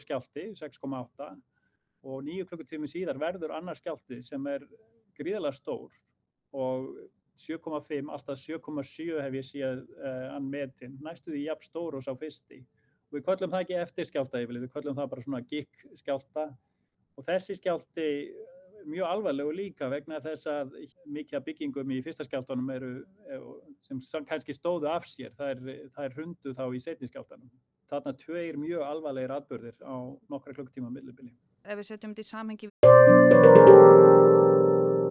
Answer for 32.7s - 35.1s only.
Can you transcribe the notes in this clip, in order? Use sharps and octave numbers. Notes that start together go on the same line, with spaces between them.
B2 C5 D5
F#3 B3 D4
E3 B4 C#5
A#4 C5
A3 D4 G#4 A#4
G4 A4
E3
A3 D4